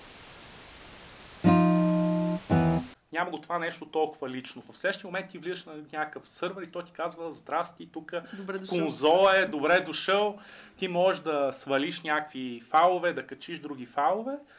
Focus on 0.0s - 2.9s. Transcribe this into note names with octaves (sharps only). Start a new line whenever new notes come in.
F3 D#4 F4
D#2 E3 B3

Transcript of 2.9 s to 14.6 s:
няма го това нещо толкова лично. В следващия момент ти влизаш на някакъв сървър и той ти казва, здрасти, тук конзола е, добре дошъл, ти можеш да свалиш някакви файлове, да качиш други файлове,